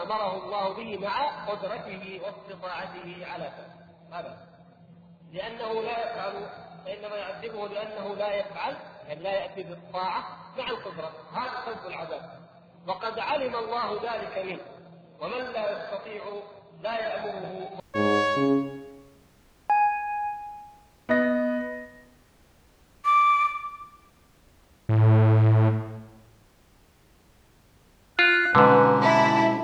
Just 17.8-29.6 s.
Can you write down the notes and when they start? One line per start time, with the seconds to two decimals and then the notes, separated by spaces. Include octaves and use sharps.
17.95 G#2 C#5
18.36 C#3
19.70 G#5
21.09 B3 D#5 A#6
23.05 D6
24.89 A2
28.19 F4 F#6
28.55 G#2 B2 D3 G#3 C#4 B4
29.02 E4 A5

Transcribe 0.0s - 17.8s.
أمره الله به مع قدرته واستطاعته على فعله هذا. لأنه لا يفعل فإنما يعذبه لأنه لا يفعل يعني لا يأتي بالطاعة مع القدرة. هذا سبب العذاب. وقد علم الله ذلك منه. ومن لا يستطيع لا يأمره